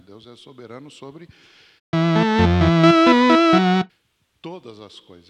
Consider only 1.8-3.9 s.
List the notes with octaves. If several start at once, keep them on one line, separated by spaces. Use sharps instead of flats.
E3
A3
F2
E3
E4
B3
E4
F#3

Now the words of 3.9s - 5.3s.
todas as coisas.